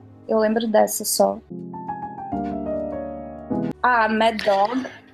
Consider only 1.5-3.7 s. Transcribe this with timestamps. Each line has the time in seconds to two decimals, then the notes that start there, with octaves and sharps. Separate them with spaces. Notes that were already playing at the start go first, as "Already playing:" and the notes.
Already playing: C3 F3 G#3
1.73 A5
1.88 G#5
2.02 G#5
2.18 G5
2.32 D2 D3 G3 A#3 F5
2.52 E5
2.66 D#5
2.72 D5
2.92 C#5
3.50 C3 E3 G#3 B3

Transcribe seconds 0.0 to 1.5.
Eu lembro dessa só.